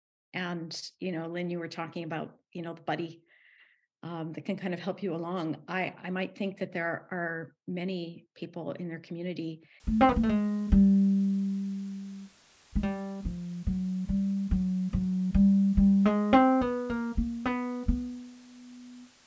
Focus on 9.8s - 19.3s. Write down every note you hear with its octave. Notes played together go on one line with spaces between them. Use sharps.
A3
C4
B3
A#3
A3
G#3
G3
G#3
G3
F3
F#3
G3
F#3
F#3
G3
G3
G#3
C4
B3
A#3
A#3
B3
B3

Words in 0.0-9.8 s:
And you know, Lynn, you were talking about you know the buddy um, that can kind of help you along. I, I might think that there are many people in their community